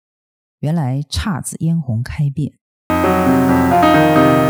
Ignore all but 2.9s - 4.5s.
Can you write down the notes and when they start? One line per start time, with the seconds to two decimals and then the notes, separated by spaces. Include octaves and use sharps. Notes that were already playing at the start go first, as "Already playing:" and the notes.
Already playing: F2 D#4
3.04 F#3
3.26 C3
3.49 F2
3.71 F2 F4
3.83 D#4
3.94 D#3 D#4
4.16 C3 D#4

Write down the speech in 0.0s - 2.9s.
原来姹紫嫣红开遍，